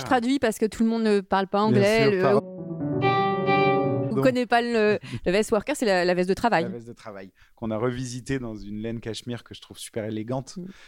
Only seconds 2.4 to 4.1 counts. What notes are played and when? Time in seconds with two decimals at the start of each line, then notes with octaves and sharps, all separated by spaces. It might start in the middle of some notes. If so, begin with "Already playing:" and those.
Already playing: F#3
2.58 E3
2.70 E3
2.80 D3
2.92 B2
3.02 E3 G4
3.17 G3
3.32 F#3
3.40 C#3
3.47 D3 G4
3.61 C#3
3.76 C#3
3.85 B2
3.94 C#3